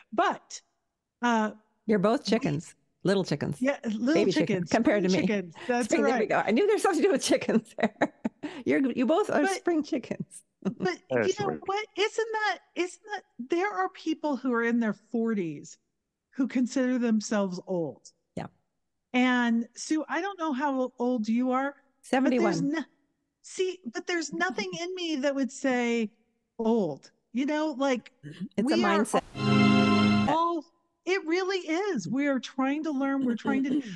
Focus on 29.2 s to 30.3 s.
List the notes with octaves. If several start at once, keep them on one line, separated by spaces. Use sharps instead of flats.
G#2 C3 F5 C6 E6